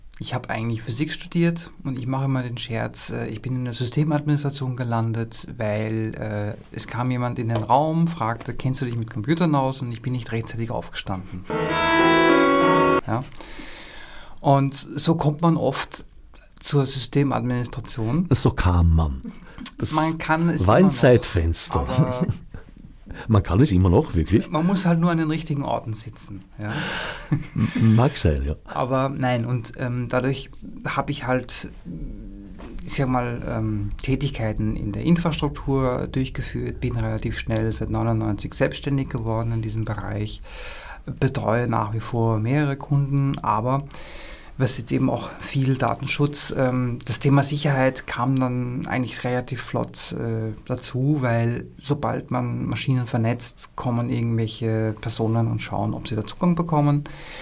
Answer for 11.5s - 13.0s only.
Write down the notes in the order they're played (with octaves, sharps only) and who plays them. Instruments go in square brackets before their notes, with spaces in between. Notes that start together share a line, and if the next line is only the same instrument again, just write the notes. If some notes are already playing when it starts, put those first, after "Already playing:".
Already playing: [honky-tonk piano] E2 D#3 A3 D#4 A4
[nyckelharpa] E4
[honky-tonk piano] E3 C4 F#4
[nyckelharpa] C#4
[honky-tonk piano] E2 D#3 F#3